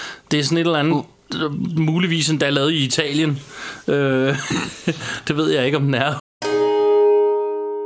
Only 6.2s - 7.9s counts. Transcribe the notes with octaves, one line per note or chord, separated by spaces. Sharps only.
D#4 G#4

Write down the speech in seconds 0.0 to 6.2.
Det er sådan et eller andet, Mm. Muligvis endda lavet i Italien. Øh, det ved jeg ikke, om den er.